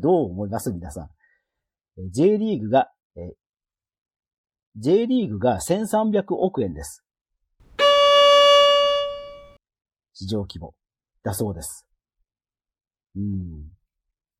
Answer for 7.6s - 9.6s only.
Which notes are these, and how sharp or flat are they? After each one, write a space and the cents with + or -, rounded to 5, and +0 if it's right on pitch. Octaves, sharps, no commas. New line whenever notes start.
D5 -45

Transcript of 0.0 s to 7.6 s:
どう思います？皆さん。J リーグが、J リーグが1300億円です。